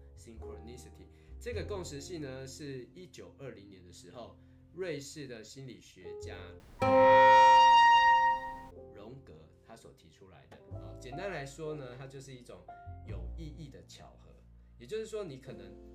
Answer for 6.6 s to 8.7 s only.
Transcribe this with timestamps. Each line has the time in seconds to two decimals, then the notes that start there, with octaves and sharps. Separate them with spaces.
6.82 C4 A#5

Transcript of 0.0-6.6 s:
Synchronicity 这个共识性呢，是一九二零年的时候，瑞士的心理学家